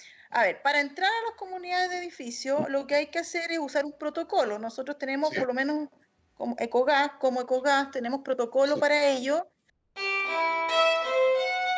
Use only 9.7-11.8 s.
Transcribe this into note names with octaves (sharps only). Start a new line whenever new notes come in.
G4
E4
E5
C5
F#5